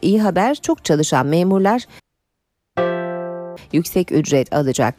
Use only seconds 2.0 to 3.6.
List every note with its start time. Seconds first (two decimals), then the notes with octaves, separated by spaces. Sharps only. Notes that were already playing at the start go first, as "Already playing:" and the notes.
2.77 F3 G4 E5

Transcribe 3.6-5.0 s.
yüksek ücret alacak.